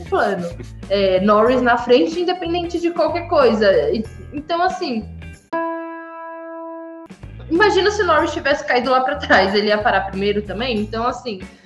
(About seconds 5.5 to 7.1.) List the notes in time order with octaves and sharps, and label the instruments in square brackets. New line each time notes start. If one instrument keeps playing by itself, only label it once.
[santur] E4